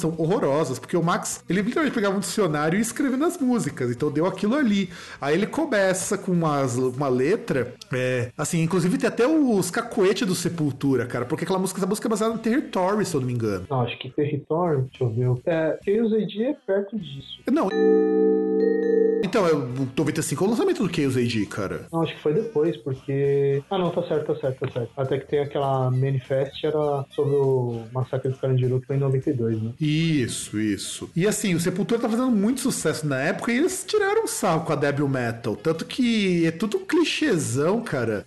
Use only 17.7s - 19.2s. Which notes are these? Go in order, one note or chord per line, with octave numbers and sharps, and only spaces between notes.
G3 C4 D#4 F#4 A4
A#4
A4